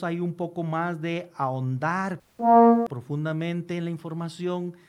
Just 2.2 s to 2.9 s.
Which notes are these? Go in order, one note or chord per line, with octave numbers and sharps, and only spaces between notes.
A#3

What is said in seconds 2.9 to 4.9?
profundamente en la información